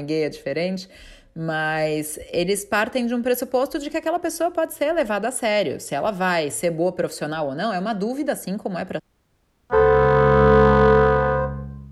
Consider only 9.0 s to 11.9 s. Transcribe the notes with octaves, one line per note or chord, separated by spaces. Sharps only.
C#2 B3 A4 C5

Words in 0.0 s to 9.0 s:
gay é diferente. Mas eles partem de um pressuposto de que aquela pessoa pode ser levada a sério. Se ela vai ser boa profissional ou não, é uma dúvida, assim como é para